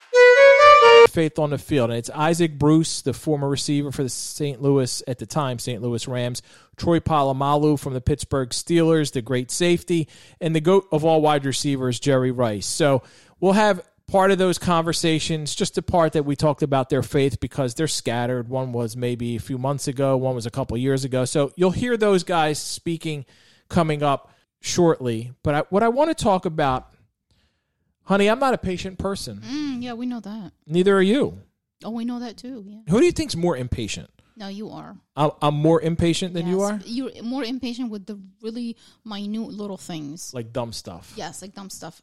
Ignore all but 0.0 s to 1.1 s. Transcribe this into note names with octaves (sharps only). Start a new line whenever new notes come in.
B4
C#5
D5
A#4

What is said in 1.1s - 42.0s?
Faith on the Field. And it's Isaac Bruce, the former receiver for the St. Louis, at the time, St. Louis Rams, Troy Polamalu from the Pittsburgh Steelers, the great safety, and the GOAT of all wide receivers, Jerry Rice. So we'll have part of those conversations, just a part that we talked about their faith because they're scattered. One was maybe a few months ago, one was a couple years ago. So you'll hear those guys speaking coming up shortly. But I, what I want to talk about, honey, I'm not a patient person. Mm, yeah, we know that. Neither are you. Oh, we know that too. Yeah. Who do you think's more impatient? No, you are. I'm, I'm more impatient than you are. You're more impatient with the really minute little things. Like dumb stuff. Yes, like dumb stuff.